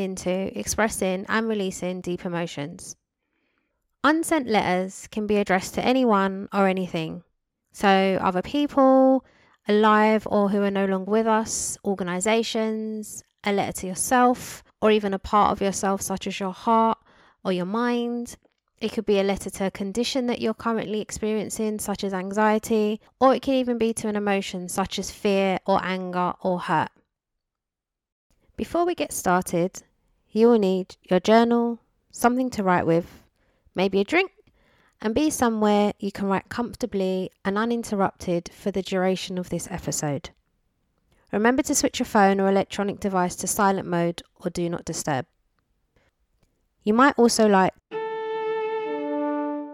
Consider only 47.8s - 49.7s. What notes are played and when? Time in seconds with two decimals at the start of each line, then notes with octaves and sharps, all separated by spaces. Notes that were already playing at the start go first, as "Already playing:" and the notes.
47.92 A4
48.87 D4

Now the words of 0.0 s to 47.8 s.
into, expressing, and releasing deep emotions. Unsent letters can be addressed to anyone or anything. So, other people, alive or who are no longer with us, organizations, a letter to yourself, or even a part of yourself, such as your heart or your mind. It could be a letter to a condition that you're currently experiencing, such as anxiety, or it could even be to an emotion such as fear or anger or hurt. Before we get started, you will need your journal, something to write with, maybe a drink, and be somewhere you can write comfortably and uninterrupted for the duration of this episode. Remember to switch your phone or electronic device to silent mode or do not disturb. You might also like